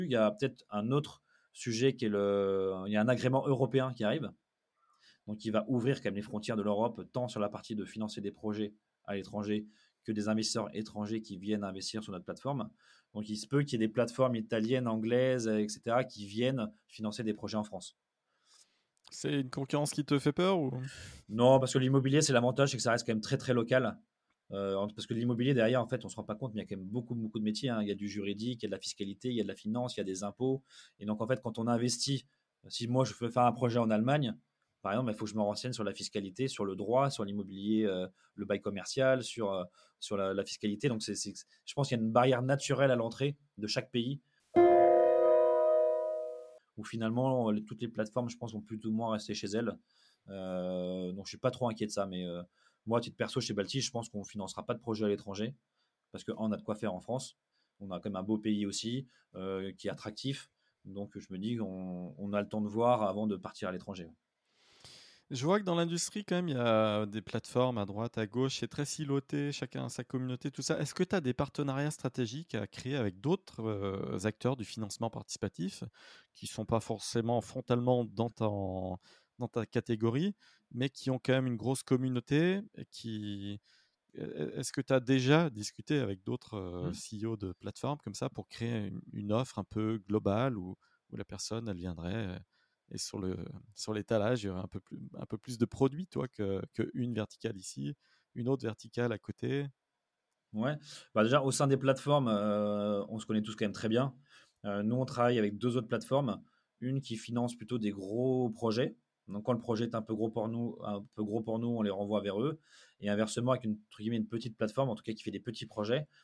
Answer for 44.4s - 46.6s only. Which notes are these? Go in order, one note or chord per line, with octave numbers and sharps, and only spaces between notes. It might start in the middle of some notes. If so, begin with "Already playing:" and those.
F4 B4 C5 D#5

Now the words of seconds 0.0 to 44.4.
Il y a peut-être un autre sujet qui est le. Il y a un agrément européen qui arrive. Donc qui va ouvrir quand même les frontières de l'Europe, tant sur la partie de financer des projets à l'étranger que des investisseurs étrangers qui viennent investir sur notre plateforme. Donc il se peut qu'il y ait des plateformes italiennes, anglaises, etc., qui viennent financer des projets en France. C'est une concurrence qui te fait peur ou? Non, parce que l'immobilier, c'est l'avantage, c'est que ça reste quand même très très local. Euh, parce que l'immobilier derrière, en fait, on se rend pas compte, mais il y a quand même beaucoup beaucoup de métiers. Hein. Il y a du juridique, il y a de la fiscalité, il y a de la finance, il y a des impôts. Et donc en fait, quand on investit, si moi je veux faire un projet en Allemagne, par exemple, il faut que je me renseigne sur la fiscalité, sur le droit, sur l'immobilier, euh, le bail commercial, sur, euh, la, fiscalité. Donc, je pense qu'il y a une barrière naturelle à l'entrée de chaque pays